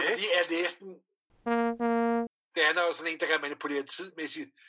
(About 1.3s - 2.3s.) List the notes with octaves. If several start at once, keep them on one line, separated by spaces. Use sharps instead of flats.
A#3
A#3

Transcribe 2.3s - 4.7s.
det er jo sådan en, der kan manipulere tid med sit,